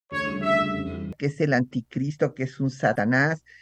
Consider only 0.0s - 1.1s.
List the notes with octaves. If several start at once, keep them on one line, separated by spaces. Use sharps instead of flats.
D2 C#5
C#3 G3
D2 E5
C#3 G3
F2
E3 G3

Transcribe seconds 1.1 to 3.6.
que es el anticristo, que es un satanás.